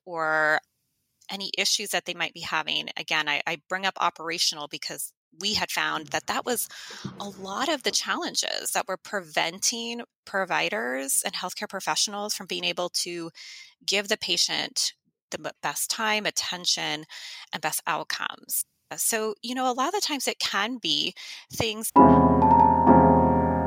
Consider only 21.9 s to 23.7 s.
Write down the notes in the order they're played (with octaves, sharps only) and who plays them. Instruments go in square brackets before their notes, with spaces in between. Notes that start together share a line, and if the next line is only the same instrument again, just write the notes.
[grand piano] E2 C3 F3 G#3 C#4 [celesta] B5
[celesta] A5
A#5
A5
[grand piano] E2 C3 F3 G#3 C#4 [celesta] A#5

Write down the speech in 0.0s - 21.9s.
or any issues that they might be having. Again, I, I bring up operational because we had found that that was a lot of the challenges that were preventing providers and healthcare professionals from being able to give the patient the best time, attention, and best outcomes. So, you know, a lot of the times it can be things